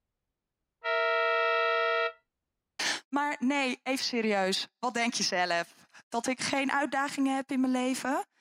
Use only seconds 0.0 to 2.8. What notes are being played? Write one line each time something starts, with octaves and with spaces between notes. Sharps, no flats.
A#4 E5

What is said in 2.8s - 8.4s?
Maar nee, even serieus. Wat denk je zelf? Dat ik geen uitdagingen heb in mijn leven?